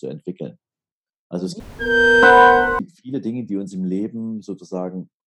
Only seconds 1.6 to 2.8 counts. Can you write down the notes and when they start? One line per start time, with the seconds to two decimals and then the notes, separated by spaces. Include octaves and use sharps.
1.82 B3 A#4 G6
2.22 C5 F#5 B5